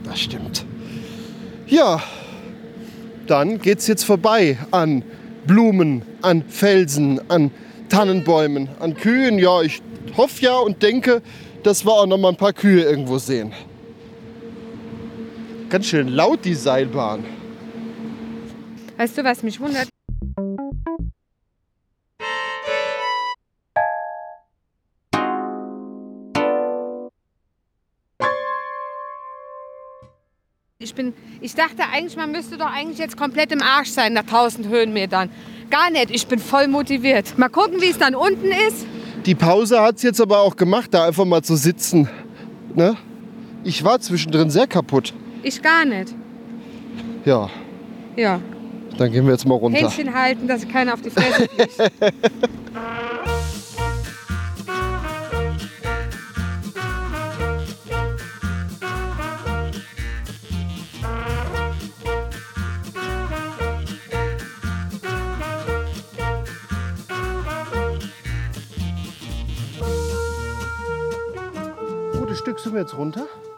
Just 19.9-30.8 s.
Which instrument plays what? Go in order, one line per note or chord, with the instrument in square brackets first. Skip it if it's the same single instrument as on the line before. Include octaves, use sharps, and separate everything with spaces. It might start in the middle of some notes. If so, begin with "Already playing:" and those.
[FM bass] D#1
C2
G3
C#4
F#1
E4
A1
[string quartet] A4 C5 D5 A#5
A4 B4 C#5 D5
B5
[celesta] D#5 F5 G#5 A5 G#6
[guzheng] G#3 C4 D#4 F4 F#4 G#4
B3 D4 F4 A4 B4
[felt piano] C5 D5 C6 C#6 G#6 A6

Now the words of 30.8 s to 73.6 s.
Ich, bin, ich dachte eigentlich, man müsste doch eigentlich jetzt komplett im Arsch sein nach 1000 Höhenmetern. Gar nicht, ich bin voll motiviert. Mal gucken, wie es dann unten ist. Die Pause hat's jetzt aber auch gemacht, da einfach mal zu sitzen. Ne? Ich war zwischendrin sehr kaputt. Ich gar nicht. Ja, Ja. dann gehen wir jetzt mal runter. Händchen halten, dass keiner auf die Fresse fliegt. Stück sind wir jetzt runter.